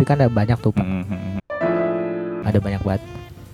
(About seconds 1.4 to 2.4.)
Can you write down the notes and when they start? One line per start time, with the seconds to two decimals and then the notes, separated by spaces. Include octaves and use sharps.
1.50 D5
1.61 A2 F3 G#3 D4 E5
1.79 E5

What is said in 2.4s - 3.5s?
ada banyak banget